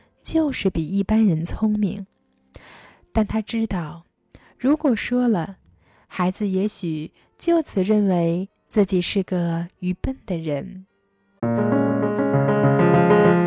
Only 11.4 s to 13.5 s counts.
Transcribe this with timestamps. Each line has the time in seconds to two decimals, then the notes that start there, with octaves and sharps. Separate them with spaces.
11.43 A#2
11.58 G#3
11.72 C#4
11.88 G#3
12.02 G#3
12.18 C#4
12.33 C#3
12.48 G#3
12.63 C#3
12.79 F3
12.94 F3
13.10 G#3
13.25 F3